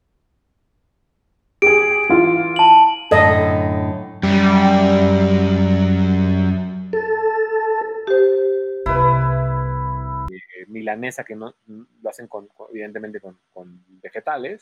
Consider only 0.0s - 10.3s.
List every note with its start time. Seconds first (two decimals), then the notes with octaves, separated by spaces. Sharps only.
1.62 G4 G#4 D7
2.09 E3 F4
2.56 A5 F#7
3.11 F#2 A2 D3 A4 D#5
4.23 F#2 G3
6.93 A4
8.07 G4 C5
8.86 C2 E4 B4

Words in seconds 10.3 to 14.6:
milanesa, que no lo hacen con, evidentemente con, vegetales.